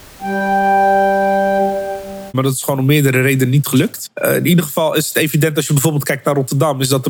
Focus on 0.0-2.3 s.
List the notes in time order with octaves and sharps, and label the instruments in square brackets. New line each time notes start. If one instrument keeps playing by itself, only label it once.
[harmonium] G3 G5